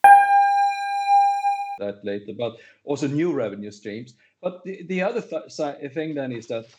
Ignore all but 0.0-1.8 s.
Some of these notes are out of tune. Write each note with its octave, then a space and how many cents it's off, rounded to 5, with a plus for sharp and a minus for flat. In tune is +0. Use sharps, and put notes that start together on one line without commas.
G5 +40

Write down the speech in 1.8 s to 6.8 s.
that later but also new revenue streams. But the, the other th- thing then is that